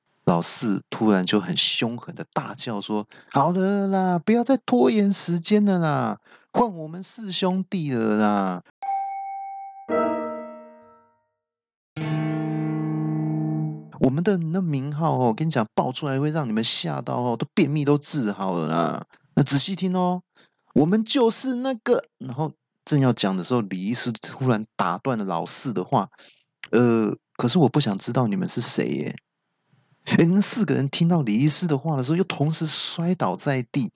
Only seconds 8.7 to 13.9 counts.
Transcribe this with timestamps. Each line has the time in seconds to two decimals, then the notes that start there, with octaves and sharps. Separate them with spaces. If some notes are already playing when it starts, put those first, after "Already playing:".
8.82 G5
9.89 A#3 D#4 A#4 E5
11.97 D#3 A3